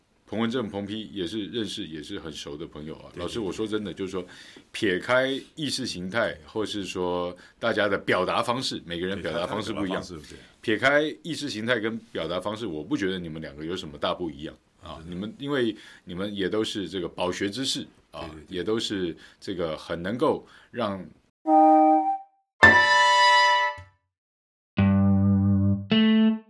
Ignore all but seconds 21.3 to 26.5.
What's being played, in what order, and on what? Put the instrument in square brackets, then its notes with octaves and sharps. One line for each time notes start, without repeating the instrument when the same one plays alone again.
[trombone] D#4 [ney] G5
[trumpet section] A4 D5 B5 [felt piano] A6
[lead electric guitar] G2
A3